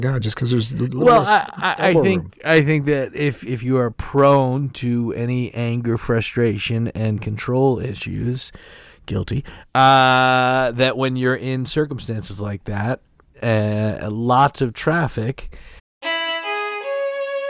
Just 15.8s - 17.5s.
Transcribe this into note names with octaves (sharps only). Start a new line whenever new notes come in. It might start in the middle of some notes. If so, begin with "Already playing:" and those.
E4
G#4
C#5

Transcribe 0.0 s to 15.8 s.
got, just because there's a little Well, I, I, I think room. I think that if if you are prone to any anger, frustration, and control issues, guilty. Uh, that when you're in circumstances like that, uh, lots of traffic,